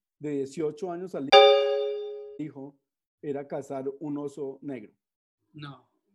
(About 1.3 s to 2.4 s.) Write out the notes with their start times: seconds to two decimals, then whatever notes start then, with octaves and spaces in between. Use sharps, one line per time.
1.32 G#4 C#5 G5